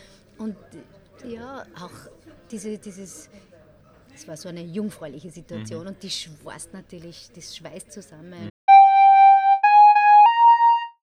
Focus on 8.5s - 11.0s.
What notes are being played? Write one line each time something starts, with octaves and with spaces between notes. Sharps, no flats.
G5
G#5
G#5
A#5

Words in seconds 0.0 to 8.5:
Und ja, auch diese, dieses, es war so eine jungfräuliche Situation mhm. und die schweißt natürlich, das schweißt zusammen.